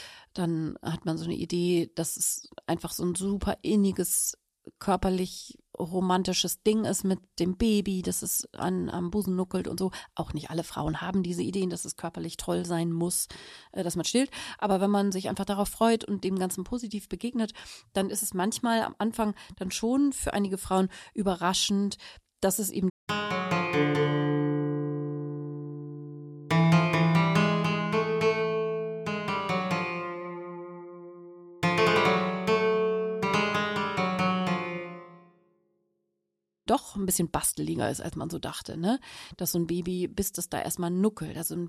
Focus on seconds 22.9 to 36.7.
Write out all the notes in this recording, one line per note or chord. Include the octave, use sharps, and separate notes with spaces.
G#3
F#3
F3
D3
D3
E3
F3
E3
G3
G#3
G#3
A3
A3
G#3
G3
F#3
F3
F3
A3
G#3
G3
F#3
A3
G3
G#3
G#3
G3
F#3
F#3
F3